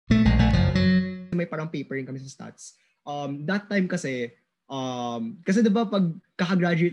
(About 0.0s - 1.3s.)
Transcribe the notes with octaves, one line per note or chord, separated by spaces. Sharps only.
A#2 A3
A#1 G#3
A#1 A3
F#1 F3
F#2
F#3